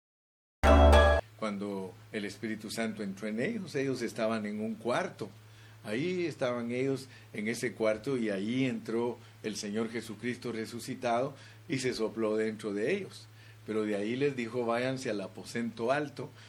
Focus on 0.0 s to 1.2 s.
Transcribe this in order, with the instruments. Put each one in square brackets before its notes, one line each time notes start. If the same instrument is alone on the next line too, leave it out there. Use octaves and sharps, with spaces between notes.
[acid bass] D2 [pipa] G3 C#4 E5
[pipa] D5 E5 G#5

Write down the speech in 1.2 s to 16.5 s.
cuando el Espíritu Santo entró en ellos. Ellos estaban en un cuarto. Ahí estaban ellos en ese cuarto y ahí entró el Señor Jesucristo resucitado y se sopló dentro de ellos. Pero de ahí les dijo, váyanse al aposento alto